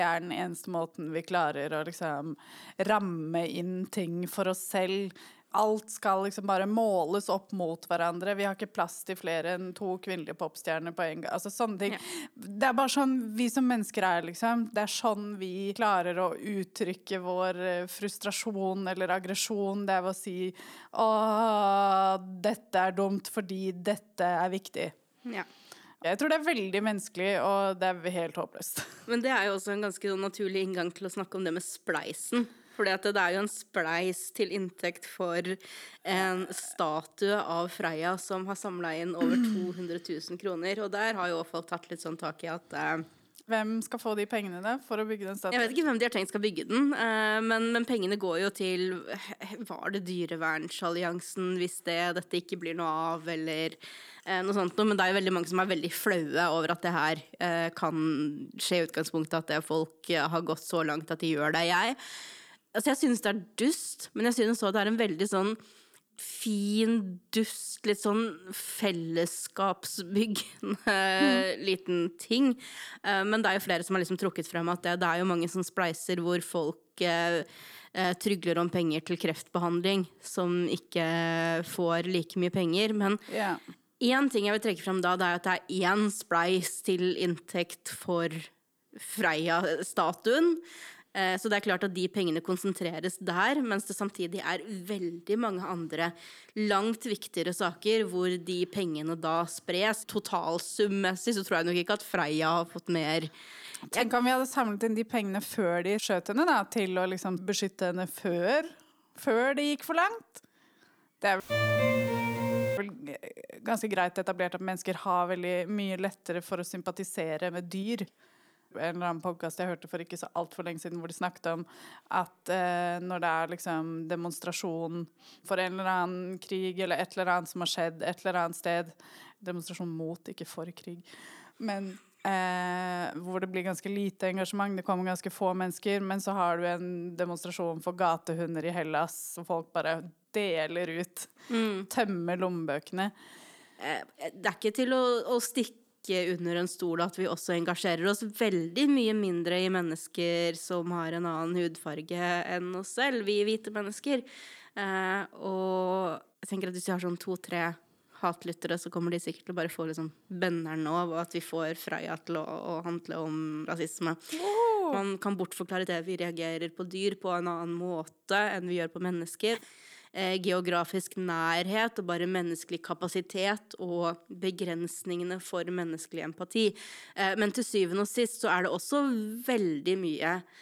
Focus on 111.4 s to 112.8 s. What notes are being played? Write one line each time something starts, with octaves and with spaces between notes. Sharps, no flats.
A2 D5
A#2 C5
A#2 A#4
A#2 C5